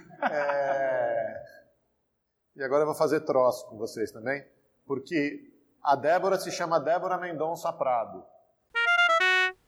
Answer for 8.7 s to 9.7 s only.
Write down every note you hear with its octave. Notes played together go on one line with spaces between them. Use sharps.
A#4
F5
F5
E5
F#4